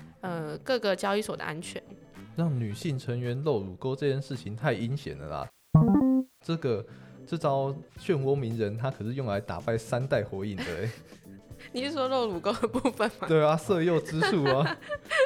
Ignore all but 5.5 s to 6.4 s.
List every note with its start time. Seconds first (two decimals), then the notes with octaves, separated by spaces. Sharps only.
5.75 D#3
5.81 A#3
5.88 G3
5.94 D4
6.01 C4